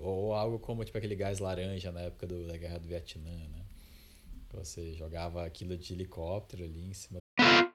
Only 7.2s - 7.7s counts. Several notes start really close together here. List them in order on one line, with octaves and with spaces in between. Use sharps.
B3 A4 F4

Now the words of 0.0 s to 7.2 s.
ou algo como tipo aquele gás laranja na época do, da Guerra do Vietnã, né? Você jogava aquilo de helicóptero ali em cima